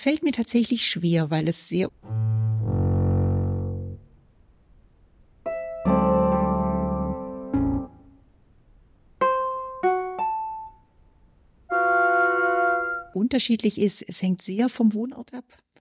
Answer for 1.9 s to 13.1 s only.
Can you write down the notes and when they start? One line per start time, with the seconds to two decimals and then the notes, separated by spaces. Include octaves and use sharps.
2.04 A2
2.64 F#1
5.46 E5
5.85 D2 F#3 G#3 C4 A4 D5
6.32 G3
7.54 E1 A1 C#4
9.21 C5
9.83 F#4
10.19 A5
11.70 F4 F#4 B4 F5 F6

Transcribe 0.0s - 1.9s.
fällt mir tatsächlich schwer, weil es sehr